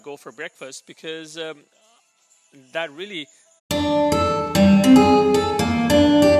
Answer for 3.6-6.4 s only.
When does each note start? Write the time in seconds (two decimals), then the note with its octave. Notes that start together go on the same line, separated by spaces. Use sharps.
3.71 D4
4.12 A4
4.55 G3
4.84 C4
4.96 G#4
5.34 A4
5.59 A#3
5.90 D4
6.22 G4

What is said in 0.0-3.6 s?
go for breakfast because um, that really